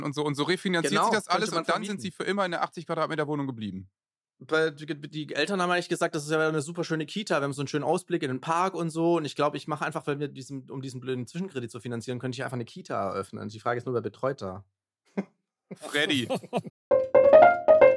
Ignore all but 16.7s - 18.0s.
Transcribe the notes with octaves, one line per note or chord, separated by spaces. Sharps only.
C5
C5
C#5
D#5
F5
D#5
C5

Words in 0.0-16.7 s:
und so und so refinanziert genau, sich das alles und dann vermieten. sind sie für immer in der 80 Quadratmeter Wohnung geblieben. Weil die Eltern haben eigentlich gesagt, das ist ja eine super schöne Kita, wir haben so einen schönen Ausblick in den Park und so. Und ich glaube, ich mache einfach, weil wir diesen, um diesen blöden Zwischenkredit zu finanzieren, könnte ich einfach eine Kita eröffnen. Die Frage ist nur, wer betreut da? Freddy.